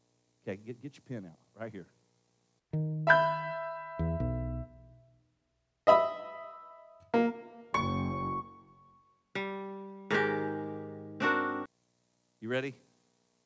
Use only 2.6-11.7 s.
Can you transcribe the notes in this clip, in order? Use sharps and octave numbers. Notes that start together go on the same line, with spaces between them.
D#3
E5 B5 G6
E2
B1
D#5 E5 B5 D#6
A#3
F#1 C#6
G3
G#2 D#3 G#3 G4
C4 D4 F#4 A#4